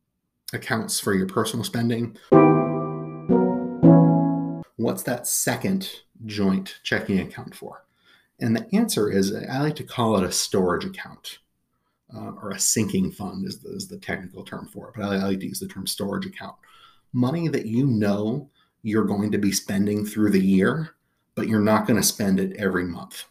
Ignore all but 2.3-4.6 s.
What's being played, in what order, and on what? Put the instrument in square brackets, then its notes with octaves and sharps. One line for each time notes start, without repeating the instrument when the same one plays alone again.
[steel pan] D#3 B3 E4 G4 C5
F#3 B3 A#4
E3 B3 C#4 E4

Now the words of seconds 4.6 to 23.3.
What's that second joint checking account for? And the answer is I like to call it a storage account. Uh, or a sinking fund is the, is the technical term for it, but I, I like to use the term storage account. Money that you know you're going to be spending through the year, but you're not going to spend it every month.